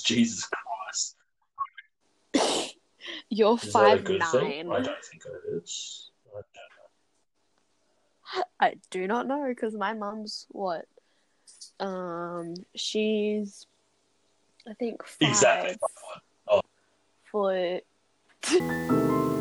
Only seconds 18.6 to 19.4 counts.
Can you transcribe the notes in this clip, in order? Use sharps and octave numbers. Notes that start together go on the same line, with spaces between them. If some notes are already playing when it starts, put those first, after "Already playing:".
Already playing: E2 B6
A6
C3 D#3 A3 E6
C6